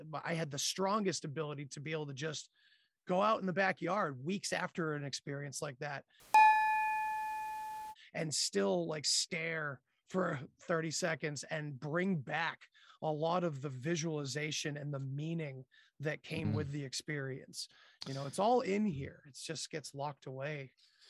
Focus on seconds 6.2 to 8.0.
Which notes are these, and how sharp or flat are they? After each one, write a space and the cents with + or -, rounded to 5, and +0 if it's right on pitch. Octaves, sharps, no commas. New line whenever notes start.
A5 -30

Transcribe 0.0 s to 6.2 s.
i had the strongest ability to be able to just go out in the backyard weeks after an experience like that